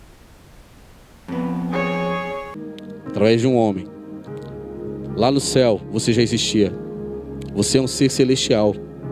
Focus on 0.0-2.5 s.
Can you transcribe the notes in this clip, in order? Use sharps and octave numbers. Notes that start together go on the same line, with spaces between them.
F2 B3
G#4 C#5